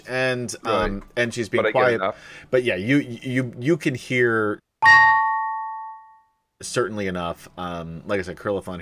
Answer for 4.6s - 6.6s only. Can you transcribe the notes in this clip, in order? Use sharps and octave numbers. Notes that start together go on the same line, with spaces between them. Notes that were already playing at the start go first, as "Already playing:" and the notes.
A5 C#6 A#6